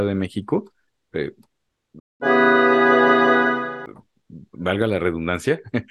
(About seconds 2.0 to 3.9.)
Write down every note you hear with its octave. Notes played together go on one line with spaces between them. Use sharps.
C#3 E3 B3 G4 G#4 B4